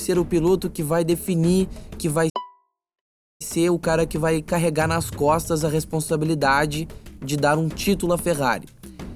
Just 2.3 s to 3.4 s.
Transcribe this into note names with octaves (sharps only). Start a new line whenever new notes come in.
B5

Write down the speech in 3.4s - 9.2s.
ser o cara que vai carregar nas costas a responsabilidade de dar um título à Ferrari.